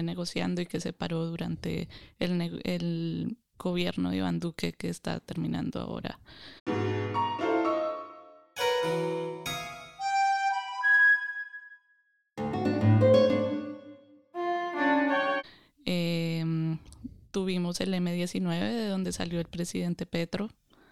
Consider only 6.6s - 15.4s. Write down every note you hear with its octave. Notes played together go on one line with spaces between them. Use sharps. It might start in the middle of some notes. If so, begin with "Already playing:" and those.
G#2 B2
A#5 C#6
D4 E4 F4 A4 C5
D#5 C#6 E6
A#4 B4 C#5 F#5 G#5
E3 F#3
E5 F5 G#5 C#6 D#6
G5
B5
G#6
D2
F#4
D4
A2
C5
C#5
D4
F4
C#4 D4
C#5 G5